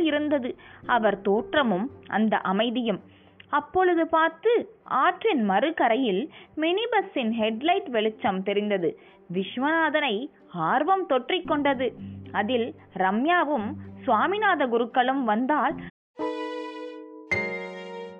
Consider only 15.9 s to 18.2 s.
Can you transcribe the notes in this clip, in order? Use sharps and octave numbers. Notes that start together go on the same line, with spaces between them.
D#4 A4 B4 B5
F#3 G#3 A#4 C7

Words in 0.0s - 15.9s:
இருந்தது. அவர் தோற்றமும் அந்த அமைதியும். அப்பொழுது பார்த்து ஆற்றின் மறுகரையில் மினி பஸ்ஸின் ஹெட்லைட் வெளிச்சம் தெரிந்தது. விஸ்வநாதனை ஆர்வம் தொற்றிக்கொண்டது. அதில் ரம்யாவும் சுவாமிநாத குருக்களும் வந்தால்